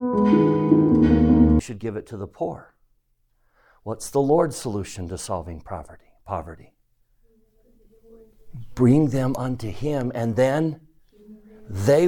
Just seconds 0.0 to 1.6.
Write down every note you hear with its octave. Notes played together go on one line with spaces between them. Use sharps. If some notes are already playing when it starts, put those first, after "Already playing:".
Already playing: B3
G#3
D#3
G#3
D#3
D#2
A#3
D#2